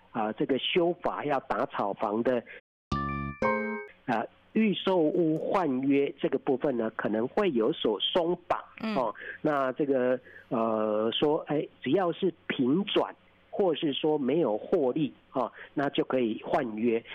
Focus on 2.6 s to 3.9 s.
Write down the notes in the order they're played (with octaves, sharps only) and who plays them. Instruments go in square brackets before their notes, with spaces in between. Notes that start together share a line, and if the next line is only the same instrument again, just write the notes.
[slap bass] C#2 [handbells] D6 A6
[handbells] D7
[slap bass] A3 [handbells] G#4 G6 C#7 [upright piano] C5 A#5 C6